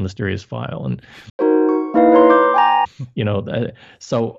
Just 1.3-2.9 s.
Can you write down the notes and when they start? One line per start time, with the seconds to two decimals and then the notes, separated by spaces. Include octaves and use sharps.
1.39 D#4 F#4 A#4 C5
1.69 C#6
1.94 A#3 D#4 E4 B4 D#5 F5
2.12 B4 C#5 A#5 C6
2.30 D6 G6
2.54 G5 G#5 A#5